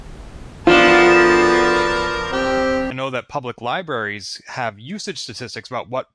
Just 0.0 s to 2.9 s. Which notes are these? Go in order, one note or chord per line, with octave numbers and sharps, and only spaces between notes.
D2 F3 B3 D4 F4 A#4 B4 A5
C4 G4